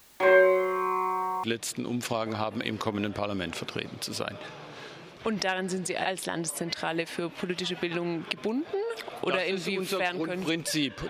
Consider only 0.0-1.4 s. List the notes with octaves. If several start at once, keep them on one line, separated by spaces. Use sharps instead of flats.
F#3 C5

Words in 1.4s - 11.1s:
letzten Umfragen haben, im kommenden Parlament vertreten zu sein. Und daran sind Sie als Landeszentrale für politische Bildung gebunden? Oder das inwiefern ist unser Grundprinzip.